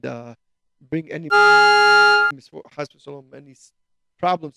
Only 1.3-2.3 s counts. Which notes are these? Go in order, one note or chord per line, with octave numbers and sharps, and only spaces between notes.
G#4 F6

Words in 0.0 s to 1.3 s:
uh, bring any